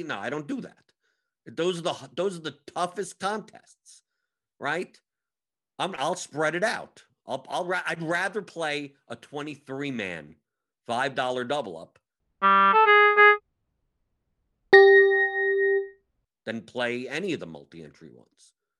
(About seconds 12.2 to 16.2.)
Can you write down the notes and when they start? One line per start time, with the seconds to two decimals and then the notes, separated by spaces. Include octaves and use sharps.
12.42 G3
12.73 A4
12.86 G#4
13.17 G#4
14.73 G4 A#6